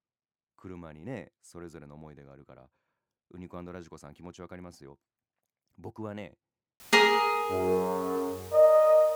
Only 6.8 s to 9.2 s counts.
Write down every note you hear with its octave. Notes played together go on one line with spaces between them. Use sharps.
G#4 A#4 D#6
F#2
A#4 D5 D#5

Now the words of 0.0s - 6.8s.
車にねそれぞれの思い出があるからウニコラジコさん気持ちわかりますよ。僕はね